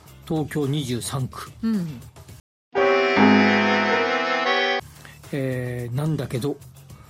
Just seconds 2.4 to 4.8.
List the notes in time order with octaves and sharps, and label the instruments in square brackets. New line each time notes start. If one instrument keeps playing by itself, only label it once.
[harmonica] E3 B3 C4 [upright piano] G4 C#5
[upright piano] G#1 G#4
A#4
[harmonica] B3 G4 C#5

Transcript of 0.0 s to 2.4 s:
東京23区、うん。